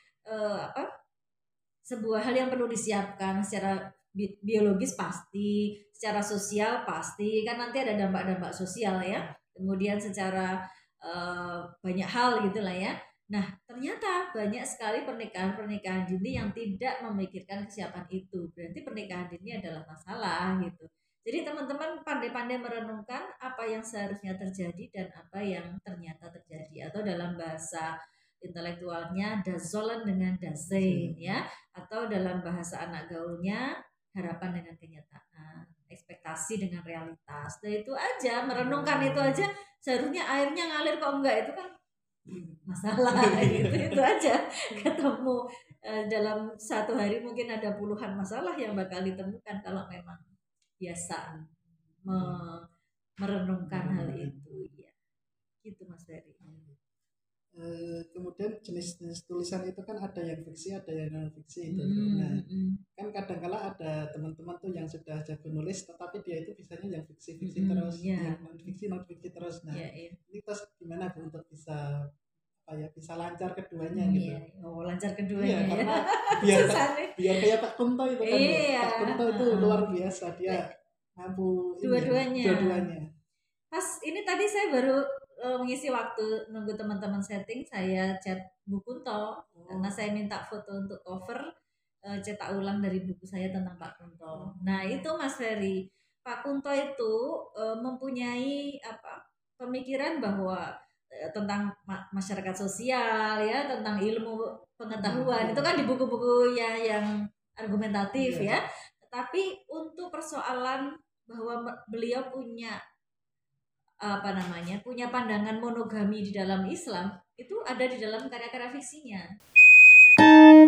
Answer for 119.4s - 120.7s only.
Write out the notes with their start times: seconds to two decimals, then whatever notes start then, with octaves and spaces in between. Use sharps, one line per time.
119.56 D#7
120.18 D#4 A5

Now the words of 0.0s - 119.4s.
uh, apa? Sebuah hal yang perlu disiapkan secara bi biologis pasti secara sosial pasti kan nanti ada dampak-dampak sosial ya. Kemudian secara uh, banyak hal gitulah ya. Nah ternyata banyak sekali pernikahan-pernikahan dini yang tidak memikirkan kesiapan itu. Berarti pernikahan dini adalah masalah gitu. Jadi teman-teman pandai-pandai merenungkan apa yang seharusnya terjadi dan apa yang ternyata terjadi. Atau dalam bahasa intelektualnya dazolan dengan dasein ya. Atau dalam bahasa anak gaulnya harapan dengan kenyataan ekspektasi dengan realitas. Dan itu aja merenungkan itu aja seharusnya airnya ngalir kok enggak? Itu kan masalah. Gitu itu aja. Ketemu eh, dalam satu hari mungkin ada puluhan masalah yang bakal ditemukan kalau memang biasa me merenungkan hal itu. Ya gitu Mas Ferry Uh, kemudian jenis-jenis tulisan itu kan ada yang fiksi, ada yang non fiksi itu. Mm, nah, kan kadang-kala ada teman-teman tuh yang sudah jago nulis, tetapi dia itu bisanya yang fiksi-fiksi mm, terus, yeah. yang non fiksi non fiksi terus. Nah, yeah, yeah. ini terus gimana bu untuk bisa apa ya bisa lancar keduanya mm, gitu. Yeah. Oh, lancar keduanya. Iya, ya. karena biar biar kayak Pak Kunto itu kan. Iya. Pak Kunto itu luar biasa dia mampu dua-duanya. Dua-duanya. Pas ini tadi saya baru uh, mengisi waktu nunggu teman-teman setting saya chat Bu Kunto oh. karena saya minta foto untuk cover uh, cetak ulang dari buku saya tentang Pak Kunto. Oh. Nah itu Mas Ferry, Pak Kunto itu uh, mempunyai apa pemikiran bahwa uh, tentang ma masyarakat sosial ya tentang ilmu pengetahuan hmm. itu kan di buku-buku ya yang argumentatif yeah. ya. Tetapi untuk persoalan bahwa beliau punya apa namanya punya pandangan monogami di dalam Islam itu ada di dalam karya-karya fiksinya.